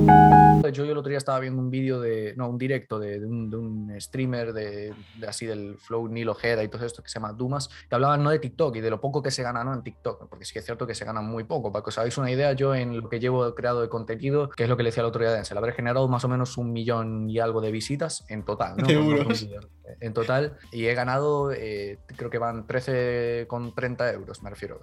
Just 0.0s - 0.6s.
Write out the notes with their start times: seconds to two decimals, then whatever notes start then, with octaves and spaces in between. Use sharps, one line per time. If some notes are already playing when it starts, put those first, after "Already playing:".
Already playing: D#2 D#3 G#3
0.08 F#5 G#5
0.31 F#5 G#5